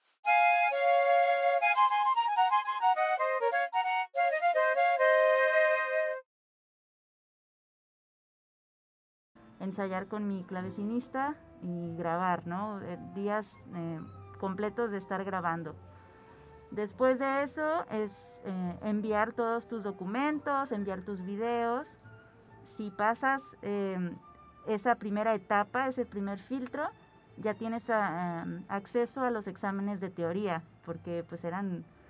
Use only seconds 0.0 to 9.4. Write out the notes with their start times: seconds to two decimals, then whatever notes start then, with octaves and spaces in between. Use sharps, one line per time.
0.25 F5 G#5
0.70 C#5 F5
1.60 F5 G#5
1.75 G#5 C6
1.89 G#5 C6
2.05 C6
2.15 A#5
2.26 G#5
2.35 F#5 A#5
2.50 G#5 C6
2.64 G#5 C6
2.79 F#5 A#5
2.95 D#5 F#5
3.17 C5 D#5
3.40 A#4 C#5
3.51 C#5 F5
3.73 F#5 A#5
3.85 F#5 A#5
4.15 C#5 F5
4.30 D#5
4.41 F5
4.54 C5 D#5
4.75 C#5 F5
4.97 C5 D#5